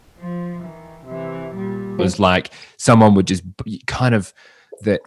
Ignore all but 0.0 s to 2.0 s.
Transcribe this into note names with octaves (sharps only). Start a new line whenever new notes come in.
F3
D#3 E3
C3 E3
A#2 G3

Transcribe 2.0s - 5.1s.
was like someone would just kind of that